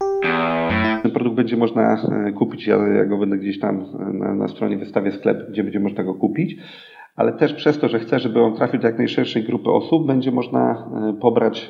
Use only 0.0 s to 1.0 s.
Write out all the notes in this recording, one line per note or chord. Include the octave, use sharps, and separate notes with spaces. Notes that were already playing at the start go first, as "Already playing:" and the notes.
G4
E2
F#2 A2
E4